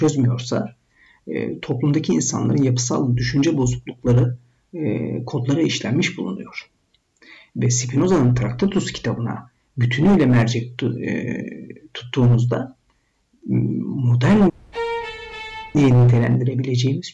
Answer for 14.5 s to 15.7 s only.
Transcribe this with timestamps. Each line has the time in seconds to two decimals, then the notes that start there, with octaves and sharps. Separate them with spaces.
14.73 A#4
15.02 A4
15.31 A4